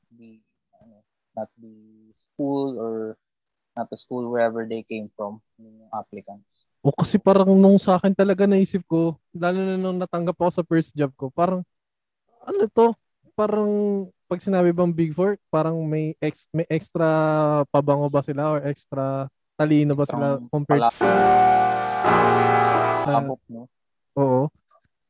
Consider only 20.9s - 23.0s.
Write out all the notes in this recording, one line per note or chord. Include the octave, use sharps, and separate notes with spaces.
A#2 F3 G3 D4 F#5
A#1 F2 A#2 G3 G#3 F#4
E4 D5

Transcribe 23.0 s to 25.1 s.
palakabok, no? Oo.